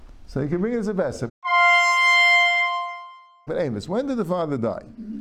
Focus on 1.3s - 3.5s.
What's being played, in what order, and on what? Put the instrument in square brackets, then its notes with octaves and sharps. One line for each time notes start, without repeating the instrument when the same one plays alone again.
[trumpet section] F5 C6